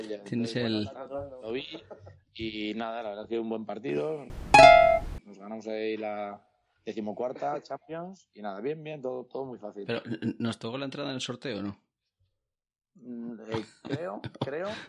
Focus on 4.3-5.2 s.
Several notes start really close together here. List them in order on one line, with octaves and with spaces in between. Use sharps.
G#5 E5 F5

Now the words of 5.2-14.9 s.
Nos ganamos ahí la decimocuarta Champions y nada, bien, bien, todo, todo muy fácil. pero ¿nos tocó la entrada en el sorteo o no? Mm, eh, creo, creo,